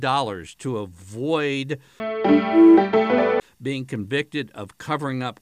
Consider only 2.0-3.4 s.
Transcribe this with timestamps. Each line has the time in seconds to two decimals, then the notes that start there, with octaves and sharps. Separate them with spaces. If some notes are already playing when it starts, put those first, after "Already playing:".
Already playing: A3
2.24 G3
2.28 A3 D4
2.53 E4
2.77 G3 G4
2.93 A3 A4
3.09 B3 B4
3.18 D5